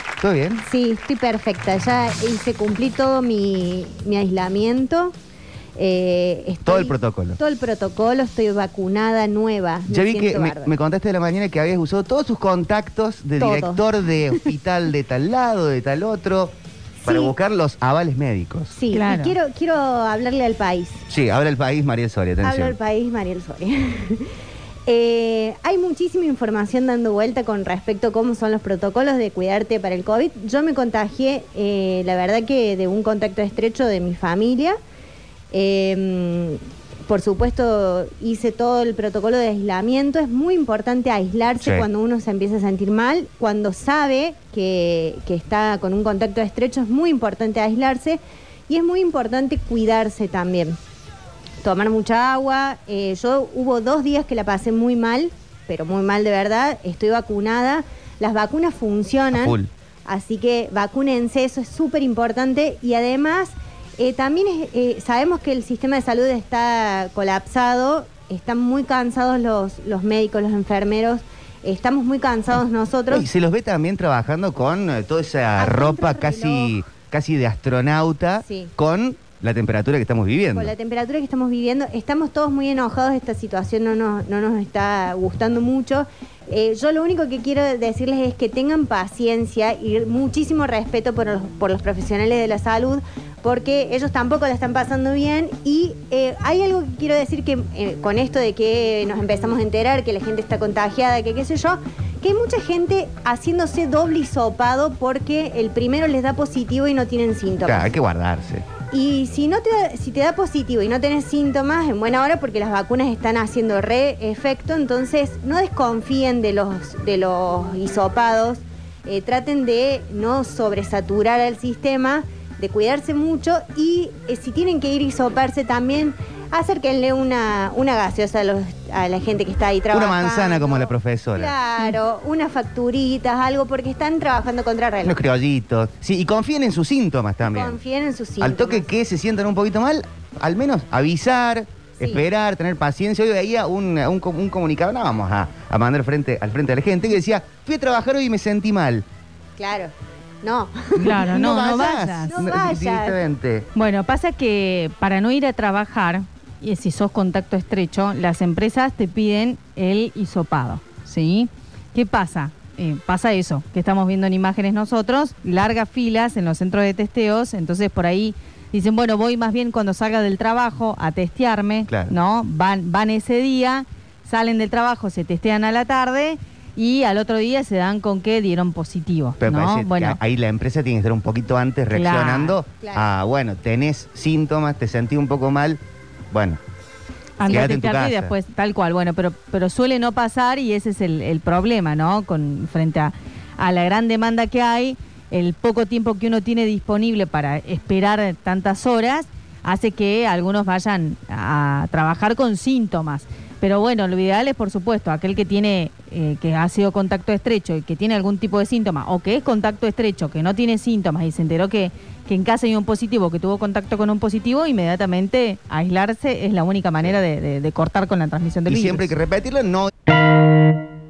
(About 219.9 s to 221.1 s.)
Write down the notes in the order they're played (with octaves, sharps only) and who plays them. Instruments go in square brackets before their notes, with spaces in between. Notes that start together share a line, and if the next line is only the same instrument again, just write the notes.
[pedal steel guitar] D#3 F5 B5